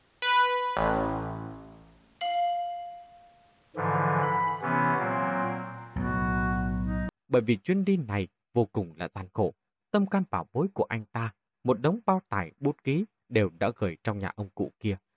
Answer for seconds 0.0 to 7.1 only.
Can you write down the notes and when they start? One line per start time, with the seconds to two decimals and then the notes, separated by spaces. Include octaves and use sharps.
0.22 B4
0.77 A1
2.21 F5 F#7
3.76 G#2 D3 E3 F3
4.23 B5
4.62 C3 E3 B3 C#4
5.00 A#2 F#3 A#3 C4
5.96 B1 A2 F#4
6.84 D#4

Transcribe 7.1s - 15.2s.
bởi vì chuyến đi này vô cùng là gian khổ. Tâm can bảo bối của anh ta, một đống bao tải bút ký đều đã gửi trong nhà ông cụ kia,